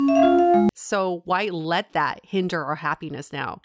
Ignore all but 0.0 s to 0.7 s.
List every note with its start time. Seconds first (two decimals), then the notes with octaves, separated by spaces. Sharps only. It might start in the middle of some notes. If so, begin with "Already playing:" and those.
Already playing: C#4
0.08 E5
0.15 F5
0.23 F4
0.39 F5
0.54 G#3